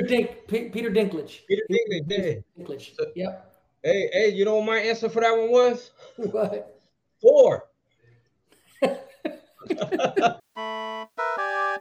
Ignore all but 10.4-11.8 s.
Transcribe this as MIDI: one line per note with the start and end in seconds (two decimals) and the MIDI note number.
10.57 11.03 57
10.57 11.03 83
11.18 11.36 70
11.18 11.36 71
11.18 11.36 76
11.38 11.76 67
11.38 11.76 74
11.38 11.76 80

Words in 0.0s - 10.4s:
Dink, P- Peter Dinklage, Peter Dinklage, yeah. Dinklage, yep. Hey, hey, you know what my answer for that one was? What? Four.